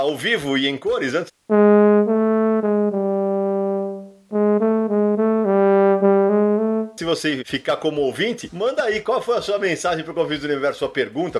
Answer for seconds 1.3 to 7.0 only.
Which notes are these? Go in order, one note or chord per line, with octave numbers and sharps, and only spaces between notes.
G#3
A3
G#3
G3
G#3
A3
G#3
A3
G3
G3
G#3
A3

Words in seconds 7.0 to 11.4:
de você ficar como ouvinte, manda aí qual foi a sua mensagem pro Confis do Universo, sua pergunta,